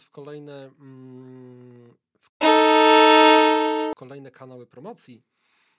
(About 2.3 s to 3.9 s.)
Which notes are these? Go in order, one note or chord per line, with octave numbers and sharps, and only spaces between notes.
D#4 A4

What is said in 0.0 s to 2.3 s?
w kolejne, mm, w